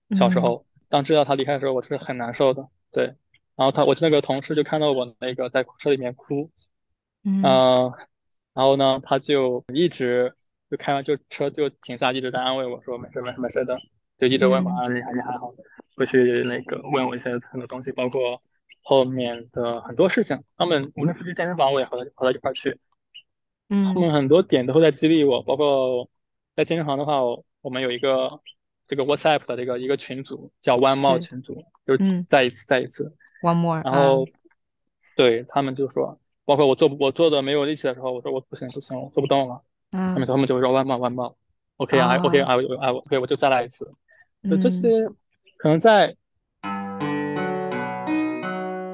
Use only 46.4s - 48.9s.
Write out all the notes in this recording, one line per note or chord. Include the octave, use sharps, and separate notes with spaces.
G2
D3
F#3
B2
D#4
F#3